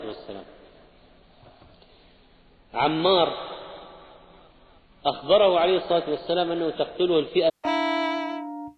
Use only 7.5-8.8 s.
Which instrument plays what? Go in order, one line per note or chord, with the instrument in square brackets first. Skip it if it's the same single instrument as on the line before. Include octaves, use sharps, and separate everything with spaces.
[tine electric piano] D4 F5 A#5 [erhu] E4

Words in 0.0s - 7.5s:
والسلام. عمار أخبره عليه الصلاة والسلام أنه تقتله الفئة